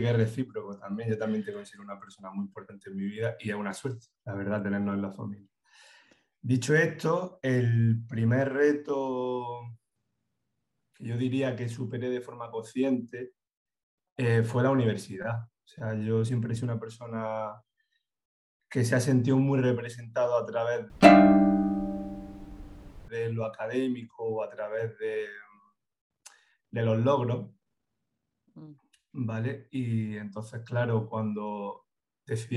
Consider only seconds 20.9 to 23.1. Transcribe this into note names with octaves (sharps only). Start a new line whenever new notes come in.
G3 D4 D#4 E5 F5